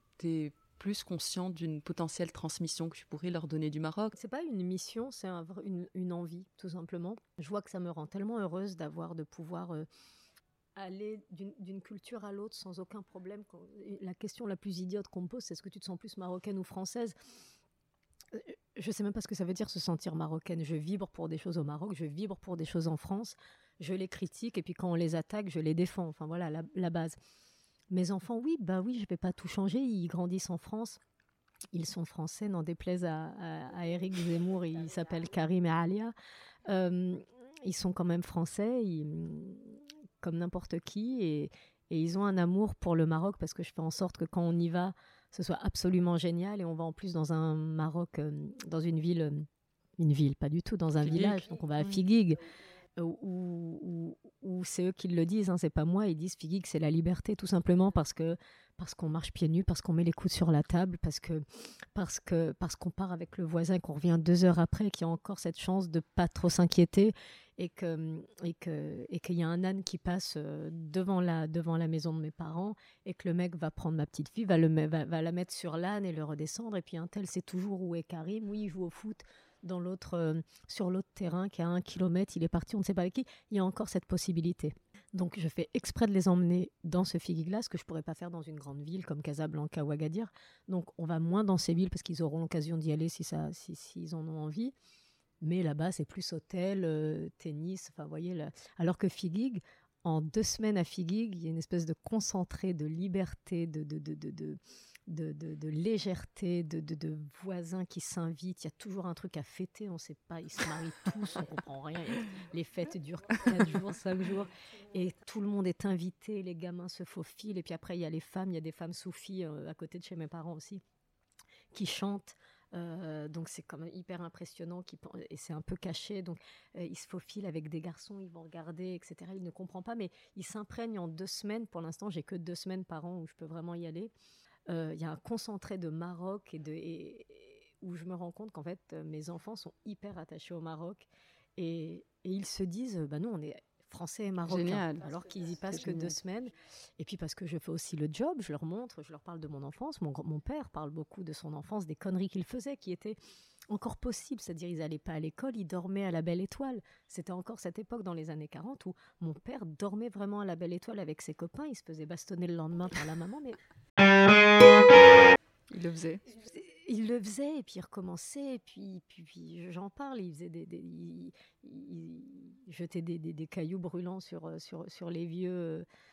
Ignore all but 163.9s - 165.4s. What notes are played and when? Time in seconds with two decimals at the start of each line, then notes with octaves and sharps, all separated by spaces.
163.99 G3
164.28 G#3
164.60 B4
164.90 C#4 A#4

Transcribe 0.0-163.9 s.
tu es plus conscient d'une potentielle transmission que tu pourrais leur donner du Maroc C'est pas une mission, c'est une, envie, tout simplement. Je vois que ça me rend tellement heureuse d'avoir, de pouvoir euh, aller d'une culture à l'autre sans aucun problème. La question la plus idiote qu'on me pose, c'est est-ce que tu te sens plus marocaine ou française? Euh, je sais même pas ce que ça veut dire se sentir marocaine. Je vibre pour des choses au Maroc, je vibre pour des choses en France, je les critique et puis quand on les attaque, je les défends. Enfin voilà la base. Mes enfants, oui, bah oui, je ne vais pas tout changer. Ils grandissent en France. Ils sont français, n'en déplaise à, à, Eric Zemmour, il s'appelle Karim et Alia. Euh, ils sont quand même français, comme n'importe qui, et, ils ont un amour pour le Maroc parce que je fais en sorte que quand on y va, ce soit absolument génial. Et on va en plus dans un Maroc, euh, dans une ville, euh, une ville, pas du tout, dans un village. Donc on va à Figuig. Euh, ou, c'est eux qui le disent, hein, c'est pas moi, ils disent Figgy que c'est la liberté, tout simplement parce que parce qu'on marche pieds nus, parce qu'on met les coudes sur la table, parce que parce que parce qu'on part avec le voisin, qu'on revient deux heures après, qu'il y a encore cette chance de pas trop s'inquiéter et que et que et qu'il y a un âne qui passe euh, devant la devant la maison de mes parents et que le mec va prendre ma petite fille, va le va, va la mettre sur l'âne et le redescendre. Et puis un tel sait toujours où est Karim, oui il joue au foot dans l'autre, euh, sur l'autre terrain qui a un kilomètre, il est parti, on ne sait pas avec qui, il y a encore cette possibilité. Donc je fais exprès de les emmener dans ce figiglas que je pourrais pas faire dans une grande ville comme Casablanca ou Agadir. Donc on va moins dans ces villes parce qu'ils auront l'occasion d'y aller si s'ils en ont envie. Mais là-bas, c'est plus hôtel, euh, tennis, enfin, voyez, alors que Figuig, en deux semaines à Figuig, il y a une espèce de concentré de liberté, de, de, de, de, légèreté, de, de, voisins qui s'invitent. Il y a toujours un truc à fêter, on ne sait pas, ils se marient tous, on ne comprend rien. Les fêtes durent 4 jours, 5 jours, et tout le monde est invité, les gamins se faufilent, et puis après, il y a les femmes, il y a des femmes soufis euh, à côté de chez mes parents aussi, qui chantent. Euh, donc c'est quand même hyper impressionnant et c'est un peu caché. Donc euh, il se faufile avec des garçons, ils vont regarder, etc. Il ne comprend pas, mais il s'imprègne en deux semaines. Pour l'instant, j'ai que deux semaines par an où je peux vraiment y aller. Euh, il y a un concentré de Maroc et de et, où je me rends compte qu'en fait mes enfants sont hyper attachés au Maroc et, et ils se disent bah nous on est français et marocains, alors qu'ils y passent que deux semaines. Et puis parce que je fais aussi le job, je leur montre, je leur parle de mon enfance. Mon, mon père parle beaucoup de son enfance, des conneries qu'il faisait, qui étaient encore possibles. C'est-à-dire, ils n'allaient pas à l'école, ils dormaient à la Belle Étoile. C'était encore cette époque dans les années 40 où mon père dormait vraiment à la Belle Étoile avec ses copains. Il se faisait bastonner le lendemain par la maman, mais